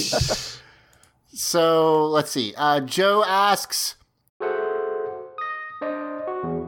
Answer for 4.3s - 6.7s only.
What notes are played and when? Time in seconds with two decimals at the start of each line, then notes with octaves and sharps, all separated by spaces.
4.40 F#4 G#4 A4 C5 E5 F#5
5.38 D#6 A#6
5.81 D4 C5 D5 D#5
6.27 F#4
6.43 E2